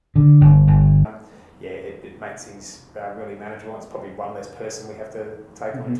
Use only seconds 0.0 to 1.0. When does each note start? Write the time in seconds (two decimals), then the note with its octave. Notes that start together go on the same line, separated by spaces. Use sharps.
0.16 D3
0.41 G1
0.67 G1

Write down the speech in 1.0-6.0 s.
Um, yeah, it, it makes things uh, really manageable. It's probably one less person we have to take on Mhm.